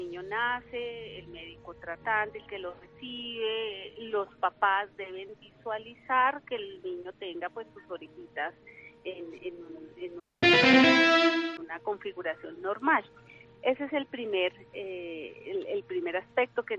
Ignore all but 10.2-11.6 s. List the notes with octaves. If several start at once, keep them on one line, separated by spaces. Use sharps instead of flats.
F4
B4
C4
C4
E4